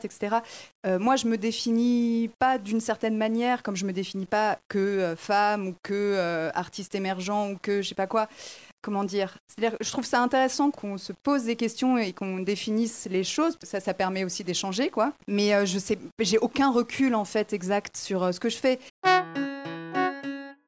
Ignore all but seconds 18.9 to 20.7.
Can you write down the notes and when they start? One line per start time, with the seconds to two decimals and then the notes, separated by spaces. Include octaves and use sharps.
19.05 E3 F#4
19.35 C#4
19.65 E3
19.94 C#4 F#4
20.23 C#4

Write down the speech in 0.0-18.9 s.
etc. Euh, moi, je me définis pas d'une certaine manière, comme je me définis pas que euh, femme ou que euh, artiste émergent ou que je sais pas quoi. Comment dire? C'est-à-dire, je trouve ça intéressant qu'on se pose des questions et qu'on définisse les choses. Ça, ça permet aussi d'échanger, quoi. Mais je sais, j'ai aucun recul en fait exact sur ce que je fais.